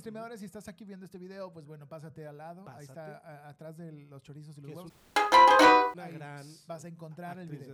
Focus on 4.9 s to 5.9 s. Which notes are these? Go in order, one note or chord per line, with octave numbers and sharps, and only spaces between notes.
G#4
F3 C4 B5
G#4 C5
D#4 F#4 G4 B4